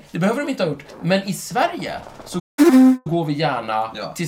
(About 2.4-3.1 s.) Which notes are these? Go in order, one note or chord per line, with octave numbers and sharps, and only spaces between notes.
D4
F4
C4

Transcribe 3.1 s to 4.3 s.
går vi gärna till